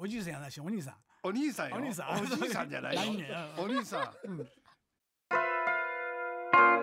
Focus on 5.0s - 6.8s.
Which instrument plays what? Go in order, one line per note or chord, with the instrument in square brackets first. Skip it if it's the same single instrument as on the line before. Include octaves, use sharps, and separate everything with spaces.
[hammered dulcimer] F4 B4 E5
F5
[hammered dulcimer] A#2 C#4 [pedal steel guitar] F4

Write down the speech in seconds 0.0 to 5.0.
おじいさんやなしお兄さん。お兄さんよ。お兄さん。おじいさんじゃないお兄さん